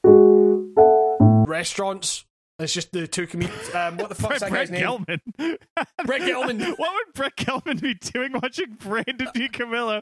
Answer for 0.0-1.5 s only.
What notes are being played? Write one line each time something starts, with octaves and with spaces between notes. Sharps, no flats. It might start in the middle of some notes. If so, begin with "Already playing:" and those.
G#3 F#4
A4 E5 F#5
A2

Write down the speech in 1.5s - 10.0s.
restaurants. It's just the two comedians. Um, what the fuck's that Brett guy's name? Gelman. Brett Gelman. what would Brett Gelman be doing watching Brandon DiCamillo